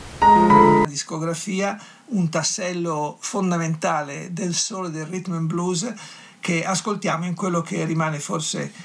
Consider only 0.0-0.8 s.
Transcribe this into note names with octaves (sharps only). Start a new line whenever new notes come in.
G#3 A#5
F3
D3 B5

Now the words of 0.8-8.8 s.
discografia, un tassello fondamentale del solo del rhythm and blues che ascoltiamo in quello che rimane forse